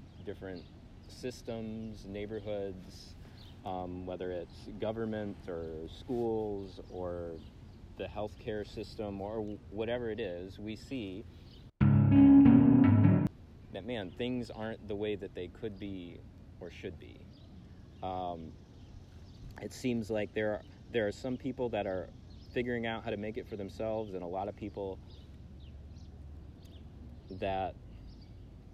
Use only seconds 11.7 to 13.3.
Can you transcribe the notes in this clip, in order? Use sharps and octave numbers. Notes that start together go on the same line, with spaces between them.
C#2 G#2
D2 C#4
D#1 B2 A#3 C#4
G#2
D3 F#3 D4